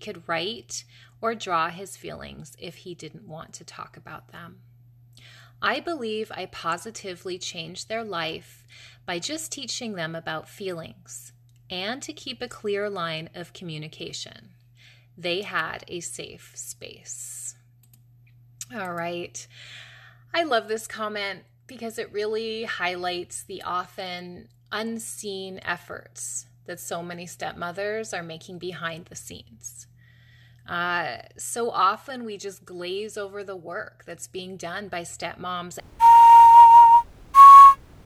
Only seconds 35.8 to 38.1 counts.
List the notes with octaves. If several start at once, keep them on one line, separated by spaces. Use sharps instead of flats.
A#5
C#6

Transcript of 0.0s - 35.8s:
could write or draw his feelings if he didn't want to talk about them. I believe I positively changed their life by just teaching them about feelings and to keep a clear line of communication. They had a safe space. All right. I love this comment because it really highlights the often unseen efforts that so many stepmothers are making behind the scenes. Uh, so often we just glaze over the work that's being done by stepmoms